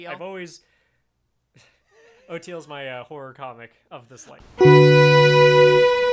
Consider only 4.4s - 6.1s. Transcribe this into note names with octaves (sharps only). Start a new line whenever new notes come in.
D3 F#4 B4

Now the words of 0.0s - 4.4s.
it. I've always OTL's my uh, horror comic of this life.